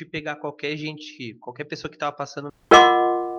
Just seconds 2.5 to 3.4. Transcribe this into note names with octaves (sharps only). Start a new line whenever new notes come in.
F4 A#4 D#5 F#5 C6 D6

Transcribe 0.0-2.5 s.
pegar qualquer gente, qualquer pessoa que estava passando